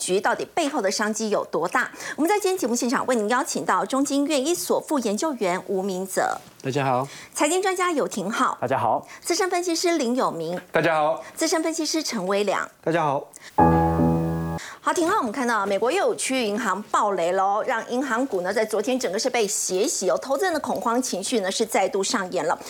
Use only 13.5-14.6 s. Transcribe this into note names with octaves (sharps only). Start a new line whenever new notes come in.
E2 G#5
E2